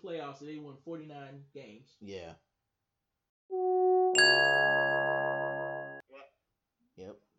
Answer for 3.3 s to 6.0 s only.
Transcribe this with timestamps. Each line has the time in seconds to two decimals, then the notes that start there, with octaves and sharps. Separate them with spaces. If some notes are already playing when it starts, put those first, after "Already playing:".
3.52 F#4
4.15 C#2 G#6 F7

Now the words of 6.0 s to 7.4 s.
Yep.